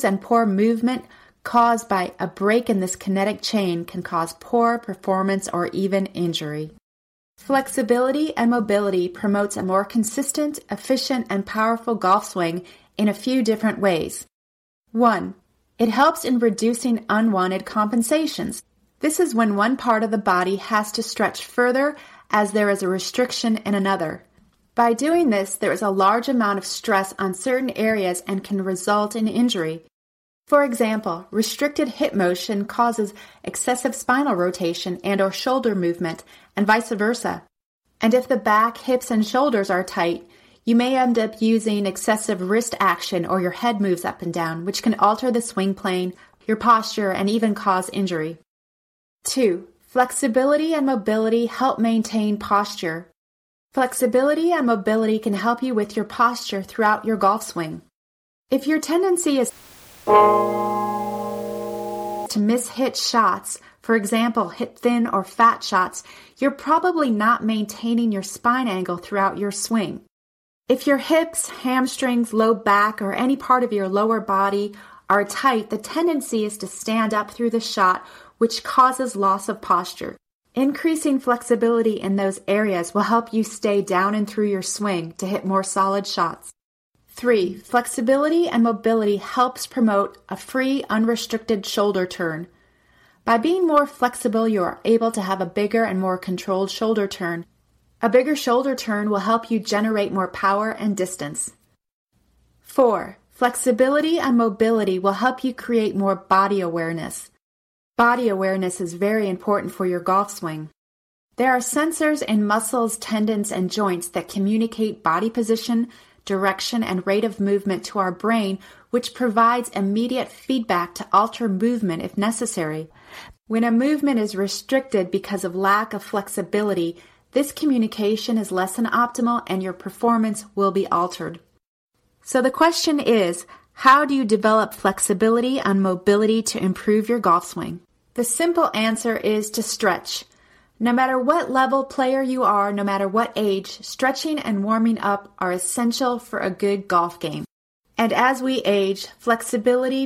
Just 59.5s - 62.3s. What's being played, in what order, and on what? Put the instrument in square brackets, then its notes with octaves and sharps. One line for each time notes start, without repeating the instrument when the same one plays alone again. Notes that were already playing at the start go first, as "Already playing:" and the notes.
[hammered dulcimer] A#2 G#3 G#4 C6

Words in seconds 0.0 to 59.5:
and poor movement caused by a break in this kinetic chain can cause poor performance or even injury. Flexibility and mobility promotes a more consistent, efficient, and powerful golf swing in a few different ways. 1. It helps in reducing unwanted compensations. This is when one part of the body has to stretch further as there is a restriction in another. By doing this, there is a large amount of stress on certain areas and can result in injury. For example, restricted hip motion causes excessive spinal rotation and or shoulder movement and vice versa. And if the back, hips, and shoulders are tight, you may end up using excessive wrist action or your head moves up and down, which can alter the swing plane, your posture, and even cause injury. 2. Flexibility and mobility help maintain posture. Flexibility and mobility can help you with your posture throughout your golf swing. If your tendency is